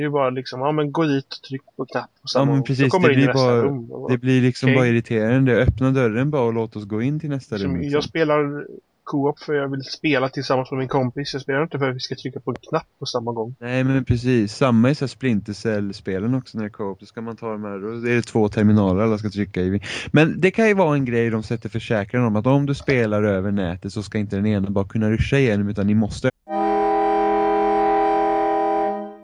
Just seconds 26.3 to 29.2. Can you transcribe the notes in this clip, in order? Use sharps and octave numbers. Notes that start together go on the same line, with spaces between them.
G#3 E4 D#5 G5